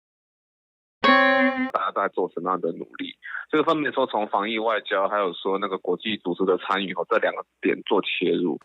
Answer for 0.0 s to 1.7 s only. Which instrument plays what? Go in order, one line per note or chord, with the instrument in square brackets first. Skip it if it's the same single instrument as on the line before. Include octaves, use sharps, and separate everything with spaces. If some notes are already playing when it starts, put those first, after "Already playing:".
[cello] C4 [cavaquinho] C#5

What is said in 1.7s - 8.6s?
大家在做什么样的努力？这个分别说，从防疫外交，还有说那个国际组织的参与，和这两个点做切入。